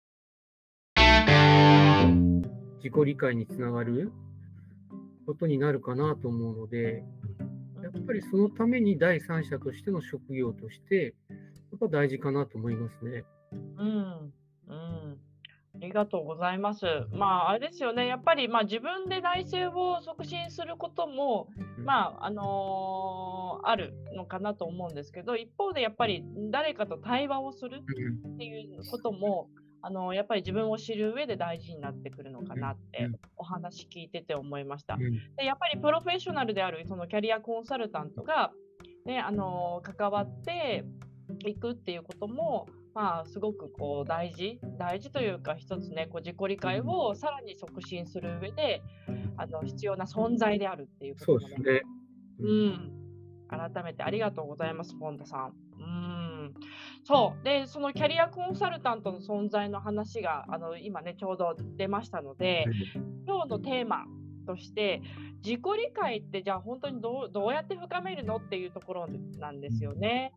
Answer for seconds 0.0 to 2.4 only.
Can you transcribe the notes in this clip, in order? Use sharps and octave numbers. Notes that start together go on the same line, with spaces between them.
B1 A3
G2 D3
F2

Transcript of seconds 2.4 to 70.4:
自己理解につながることになるかなと思うので、やっぱりそのために第三者としての職業として、やっぱ大事かなと思いますね。うん。うん。ありがとうございます。まあ、あれですよね。やっぱり、まあ、自分で内政を促進することも、まあ、あのーあるのかなと思うんですけど、一方でやっぱり誰かと対話をするうんっていうことも、あのやっぱり自分を知る上で大事になってくるのかなってうんお話聞いてて思いました。うんでやっぱりプロフェッショナルであるそのキャリアコンサルタントが、ね、あの関わっていくっていうことも、まあ、すごくこう大事大事というか一つねこう自己理解をさらに促進する上であの必要な存在であるっていうことですね。うん。改めてありがとうございます、ポンタさん。うん。そう。で、そのキャリアコンサルタントの存在の話が、あの、今ね、ちょうど出ましたので、今日のテーマとして、自己理解ってじゃあ本当にどうどうやって深めるのっていうところなんですよね。